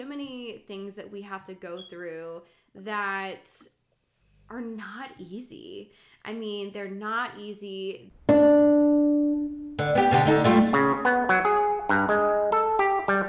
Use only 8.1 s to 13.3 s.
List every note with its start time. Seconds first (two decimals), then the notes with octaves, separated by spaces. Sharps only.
8.29 D4
9.79 D3
9.95 B3 G4
10.11 B2 D3 G4
10.26 D3 D#4 A4
10.44 G3 A3 F4
10.73 C#3
11.05 B3
11.29 F#3
11.45 G#4
11.89 G2
12.09 G#3
12.52 A4
12.79 G4
13.08 G3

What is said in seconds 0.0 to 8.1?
many things that we have to go through that are not easy. I mean, they're not easy.